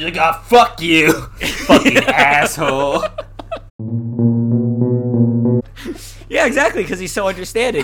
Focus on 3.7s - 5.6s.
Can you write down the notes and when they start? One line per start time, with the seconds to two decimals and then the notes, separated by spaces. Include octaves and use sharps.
3.79 A2
3.88 A#2
4.13 B2
4.19 A#2
4.51 B2
4.82 B2
5.14 A#2
5.45 B2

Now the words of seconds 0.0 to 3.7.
you're like, "Ah, fuck you, fucking asshole."